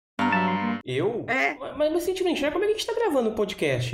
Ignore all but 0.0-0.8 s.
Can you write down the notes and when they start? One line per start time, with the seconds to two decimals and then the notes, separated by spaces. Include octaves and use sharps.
0.19 G2 B3 F5 A#5
0.32 F#3 E5 A5
0.48 G3 C6
0.62 A#3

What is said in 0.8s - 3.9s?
Eu? É. Mas não senti mentira, como é que a gente tá gravando um podcast?